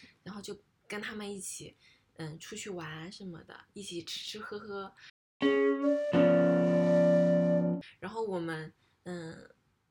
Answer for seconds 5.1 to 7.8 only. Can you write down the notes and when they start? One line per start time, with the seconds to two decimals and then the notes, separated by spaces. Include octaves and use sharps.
5.42 C#4 G#4
5.83 D5
6.13 F3 B3 C#4 D5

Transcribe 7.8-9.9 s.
然后我们，嗯，